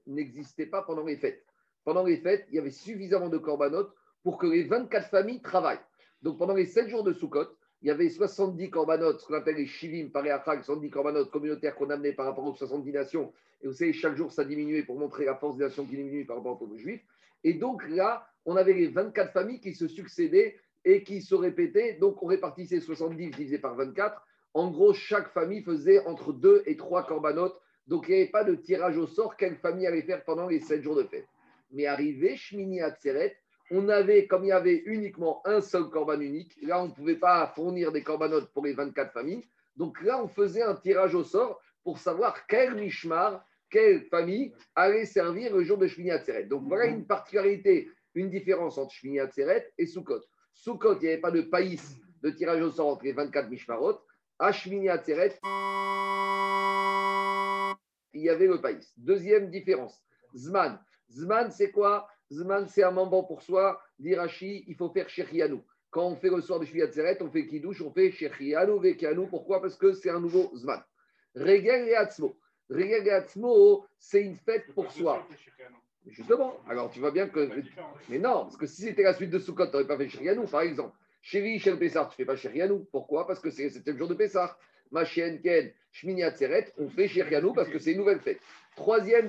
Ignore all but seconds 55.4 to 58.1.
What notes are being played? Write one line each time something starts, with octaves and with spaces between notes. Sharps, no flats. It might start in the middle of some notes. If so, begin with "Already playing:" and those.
G3 B5 C#6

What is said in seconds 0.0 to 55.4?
n'existait pas pendant les fêtes. Pendant les fêtes, il y avait suffisamment de corbanotes pour que les 24 familles travaillent. Donc, pendant les 7 jours de Sukkot, il y avait 70 corbanotes, ce qu'on appelle les shivim, par 70 corbanotes communautaires qu'on amenait par rapport aux 70 nations. Et vous savez, chaque jour, ça diminuait pour montrer la force des nations qui diminuait par rapport aux juifs. Et donc là, on avait les 24 familles qui se succédaient et qui se répétaient. Donc on répartissait 70 divisé par 24. En gros, chaque famille faisait entre 2 et 3 corbanotes. Donc il n'y avait pas de tirage au sort quelle famille allait faire pendant les 7 jours de fête. Mais arrivé Shmini Atzeret, on avait, comme il y avait uniquement un seul corban unique, là, on ne pouvait pas fournir des corbanotes pour les 24 familles. Donc là, on faisait un tirage au sort pour savoir quel mishmar, quelle famille allait servir le jour de Shmini Atzeret. Donc voilà une particularité, une différence entre Shmini Atzeret et Sukkot. Sukkot, il n'y avait pas de païs de tirage au sort entre les 24 mishmarot. À Shmini Atzeret,